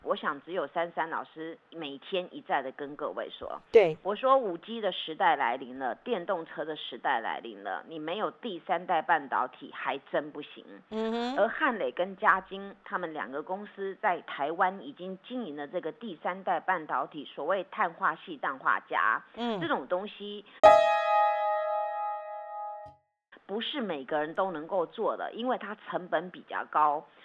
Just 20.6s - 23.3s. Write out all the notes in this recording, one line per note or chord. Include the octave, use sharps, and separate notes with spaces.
D#5 E5 G#5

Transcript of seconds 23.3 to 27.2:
不是每个人都能够做的，因为它成本比较高。